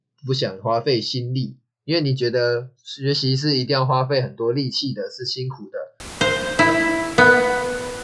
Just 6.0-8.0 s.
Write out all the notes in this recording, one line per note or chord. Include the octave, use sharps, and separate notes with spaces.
C5
E4
B3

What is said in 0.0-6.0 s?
不想花费心力？因为你觉得学习是一定要花费很多力气的，是辛苦的。